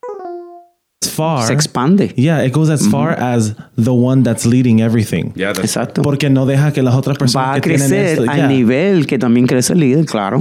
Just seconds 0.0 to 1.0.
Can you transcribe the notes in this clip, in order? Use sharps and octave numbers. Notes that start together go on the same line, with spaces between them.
B4
G#4
G4
F#4
F4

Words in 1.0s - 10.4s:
as far. Se expande. Yeah, it goes as far as the one that's leading everything. Ya, that's- Exacto. Porque no deja que las otras personas Va a que crecer esto- al yeah. nivel que también crece el líder, claro.